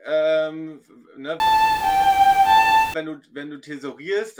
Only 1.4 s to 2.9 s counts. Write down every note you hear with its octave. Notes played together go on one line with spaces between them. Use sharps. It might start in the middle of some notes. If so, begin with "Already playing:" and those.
Already playing: A5
G5
A5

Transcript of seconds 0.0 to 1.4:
ähm, ne,